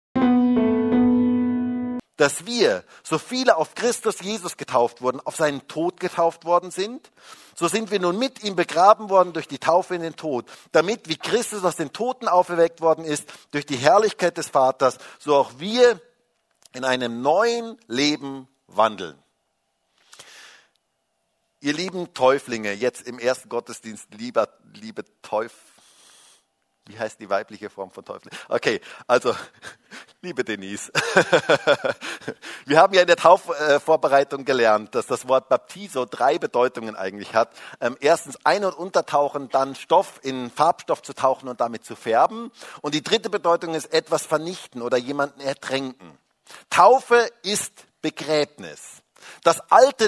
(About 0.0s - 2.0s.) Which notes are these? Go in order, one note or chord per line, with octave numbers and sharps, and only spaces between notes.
C4
B3
A3
B3